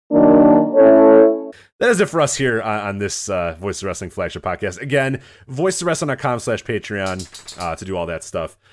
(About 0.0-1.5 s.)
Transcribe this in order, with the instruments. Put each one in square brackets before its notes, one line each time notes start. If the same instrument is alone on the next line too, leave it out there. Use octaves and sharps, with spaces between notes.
[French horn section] D#3 F#3 A#3 D4
A3 C#4 E4 A4 C#5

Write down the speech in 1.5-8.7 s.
that is it for us here on, on this uh, Voice of Wrestling flagship podcast. Again, voiceofwrestling.com slash Patreon uh, to do all that stuff